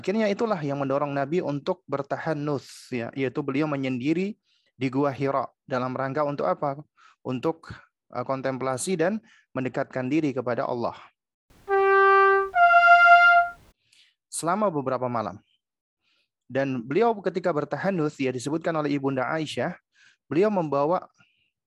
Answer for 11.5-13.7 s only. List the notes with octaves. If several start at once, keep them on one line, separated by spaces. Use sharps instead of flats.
G4
F5